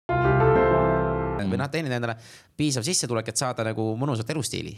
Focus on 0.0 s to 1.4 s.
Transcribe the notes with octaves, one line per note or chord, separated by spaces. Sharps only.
C2 F4
C2 G4
C2 A4
C3 C5
E3